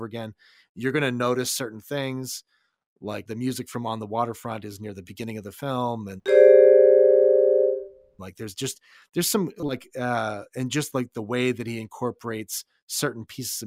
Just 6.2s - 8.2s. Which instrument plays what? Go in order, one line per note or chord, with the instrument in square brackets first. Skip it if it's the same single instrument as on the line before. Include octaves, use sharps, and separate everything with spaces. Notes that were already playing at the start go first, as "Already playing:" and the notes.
[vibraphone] G4 G#4 C5 D5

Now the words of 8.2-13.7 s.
like there's just there's some like uh and just like the way that he incorporates certain pieces of